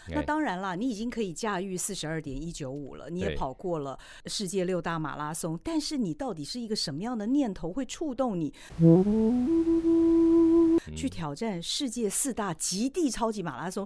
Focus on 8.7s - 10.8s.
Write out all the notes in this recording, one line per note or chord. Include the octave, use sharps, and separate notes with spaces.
E3
F#3
G#3
A3
B3
E4
E4
E4